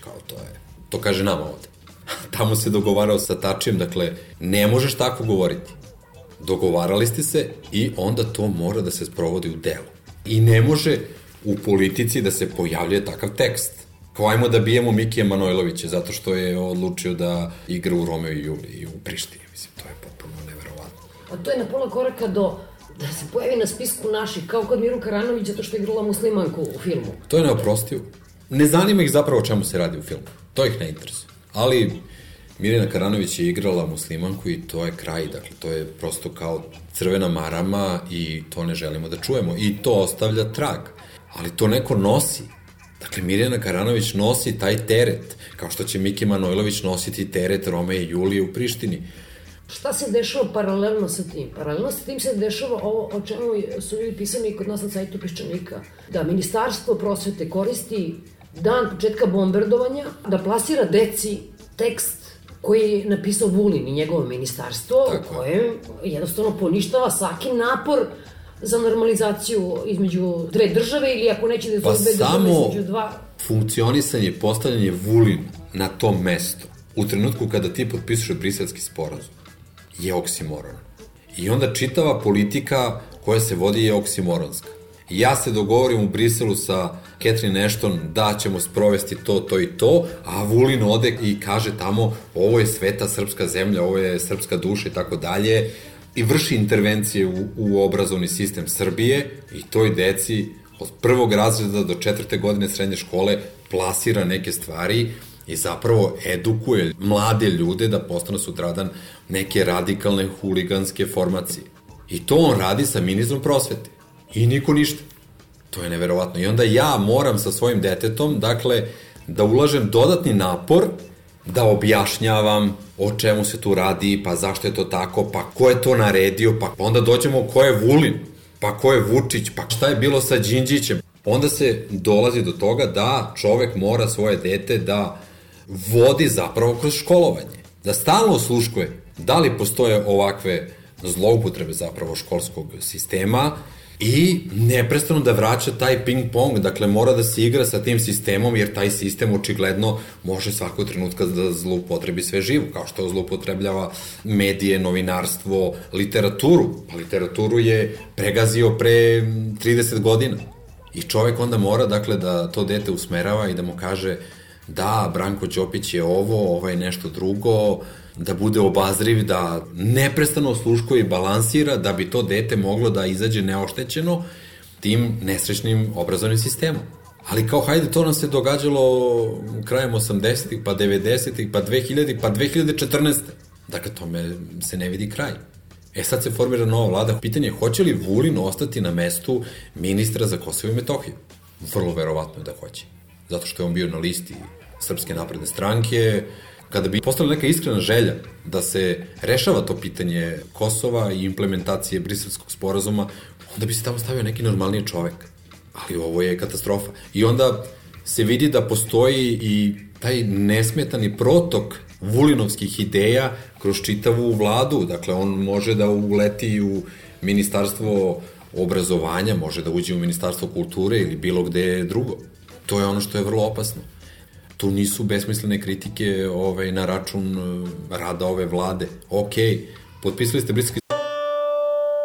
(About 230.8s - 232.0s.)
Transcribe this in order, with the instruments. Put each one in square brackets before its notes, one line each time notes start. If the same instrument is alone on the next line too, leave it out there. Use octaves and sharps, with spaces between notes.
[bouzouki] D4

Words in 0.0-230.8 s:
kao to je. To kaže nama ovde. Tamo se dogovarao sa Tačijem, dakle, ne možeš tako govoriti dogovarali ste se i onda to mora da se sprovodi u delu. I ne može u politici da se pojavljuje takav tekst. Kao ajmo da bijemo Mikija Manojlovića zato što je odlučio da igra u Romeo i Juliji u Prištini. Mislim, to je potpuno neverovatno. A to je na pola koraka do da se pojavi na spisku naših, kao kod Miru Karanović, zato što je igrala muslimanku u filmu. To je neoprostivo. Ne zanima ih zapravo o čemu se radi u filmu. To ih ne interesuje. Ali Mirjana Karanović je igrala muslimanku i to je kraj, dakle to je prosto kao crvena marama i to ne želimo da čujemo i to ostavlja trag, ali to neko nosi. Dakle, Mirjana Karanović nosi taj teret, kao što će Miki Manojlović nositi teret Rome i Julije u Prištini. Šta se dešava paralelno sa tim? Paralelno sa tim se dešava ovo o čemu su ljudi pisani kod nas na sajtu Piščanika, da Ministarstvo prosvete koristi dan početka bombardovanja da plasira deci tekst koji je napisao Vulin i njegovo ministarstvo, Tako. koje jednostavno poništava svaki napor za normalizaciju između dve države ili ako neće da pa dve države između dva... funkcionisanje, postavljanje Vulin na tom mestu u trenutku kada ti potpisuješ briselski sporazum je oksimoron. I onda čitava politika koja se vodi je oksimoronska. Ja se dogovorim u Briselu sa Catherine Ashton da ćemo sprovesti to, to i to, a Vulin ode i kaže tamo ovo je sveta srpska zemlja, ovo je srpska duša i tako dalje i vrši intervencije u, u obrazovni sistem Srbije i toj deci od prvog razreda do četvrte godine srednje škole plasira neke stvari i zapravo edukuje mlade ljude da postanu sutradan neke radikalne huliganske formacije. I to on radi sa ministrom prosvete. I niko ništa. To je neverovatno. I onda ja moram sa svojim detetom, dakle, da ulažem dodatni napor da objašnjavam o čemu se tu radi, pa zašto je to tako, pa ko je to naredio, pa onda dođemo ko je Vulin, pa ko je Vučić, pa šta je bilo sa Đinđićem. Onda se dolazi do toga da čovek mora svoje dete da vodi zapravo kroz školovanje. Da stalno osluškuje da li postoje ovakve zloupotrebe zapravo školskog sistema, i neprestano da vraća taj ping-pong, dakle mora da se igra sa tim sistemom, jer taj sistem očigledno može svakog trenutka da zloupotrebi sve živo, kao što zloupotrebljava medije, novinarstvo, literaturu. Pa literaturu je pregazio pre 30 godina. I čovek onda mora, dakle, da to dete usmerava i da mu kaže da, Branko Ćopić je ovo, ovo je nešto drugo, da bude obazriv, da neprestano osluškuje i balansira da bi to dete moglo da izađe neoštećeno tim nesrećnim obrazovnim sistemom. Ali kao, hajde, to nam se događalo krajem 80-ih, pa 90-ih, pa 2000-ih, pa 2014. Dakle, tome se ne vidi kraj. E sad se formira nova vlada. Pitanje je, hoće li Vulin ostati na mestu ministra za Kosovo i Metohiju? Vrlo verovatno je da hoće. Zato što je on bio na listi Srpske napredne stranke, kada bi postala neka iskrena želja da se rešava to pitanje Kosova i implementacije briselskog sporazuma, onda bi se tamo stavio neki normalniji čovek. Ali ovo je katastrofa. I onda se vidi da postoji i taj nesmetani protok Vulinovskih ideja kroz čitavu vladu. Dakle, on može da uleti u ministarstvo obrazovanja, može da uđe u ministarstvo kulture ili bilo gde drugo. To je ono što je vrlo opasno tu nisu besmislene kritike ovaj, na račun uh, rada ove vlade. Ok, potpisali ste briselski